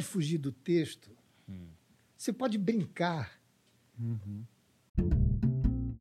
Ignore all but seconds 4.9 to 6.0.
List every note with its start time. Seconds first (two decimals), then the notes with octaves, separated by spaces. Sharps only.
4.98 F2 D3
5.11 D1 C2
5.43 C3 C#4
5.64 A#1 C4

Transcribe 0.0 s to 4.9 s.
fugir do texto, você pode brincar. Uhum.